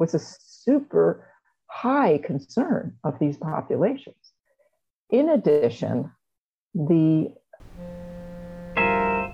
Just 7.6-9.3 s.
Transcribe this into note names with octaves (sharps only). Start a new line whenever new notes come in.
F3
D1 G2 F4 A#4 C5 E5 G#5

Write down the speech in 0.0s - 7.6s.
was a super high concern of these populations. In addition, the